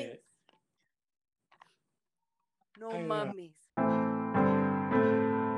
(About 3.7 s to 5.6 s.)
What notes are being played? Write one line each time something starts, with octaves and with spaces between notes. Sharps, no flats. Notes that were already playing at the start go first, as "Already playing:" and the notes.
A2 E3 A3 C4
G2 D3 C4
A2 A3 C4